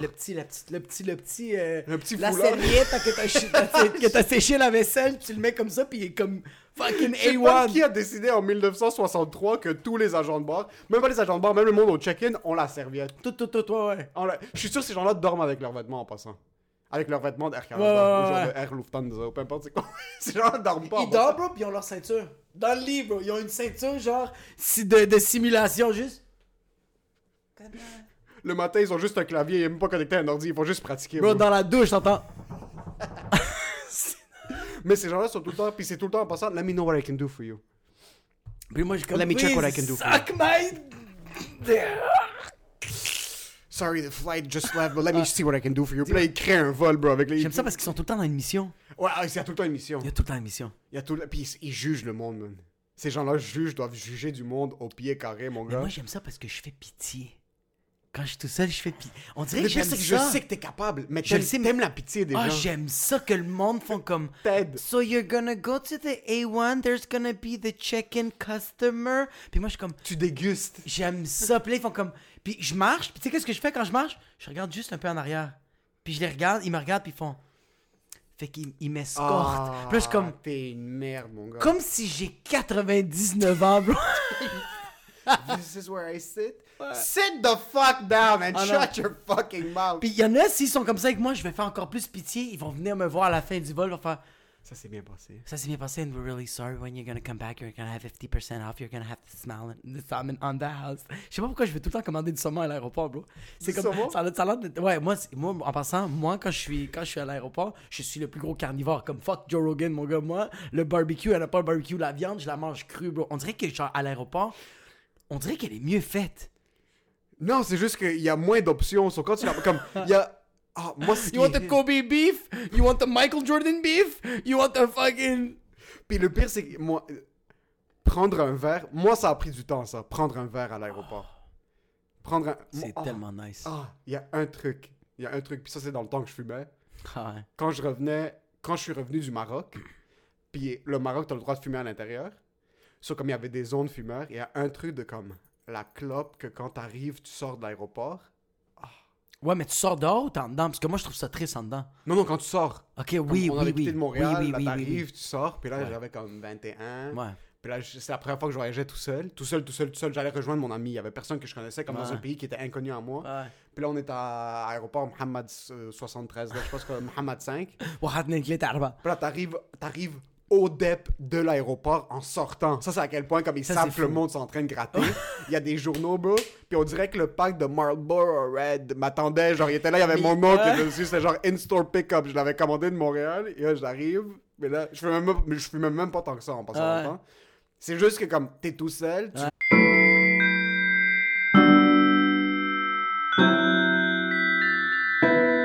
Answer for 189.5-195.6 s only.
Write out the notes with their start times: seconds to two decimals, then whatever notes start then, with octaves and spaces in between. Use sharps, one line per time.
189.61 C7
189.71 F#3 A3 E4 B4 B6 D7
189.94 C7
190.17 B6
190.40 G6
191.54 G3 B3 D4 F#4 E6
193.32 F#6
193.38 F#3 C4 E4 G6
194.31 B6
194.62 A6
194.92 A6
195.23 B3 E4 B4 G6